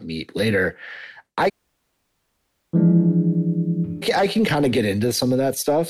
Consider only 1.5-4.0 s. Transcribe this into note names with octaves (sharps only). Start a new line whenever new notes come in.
E3 F3 G#3 D4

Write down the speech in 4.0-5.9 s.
can, I can kind of get into some of that stuff.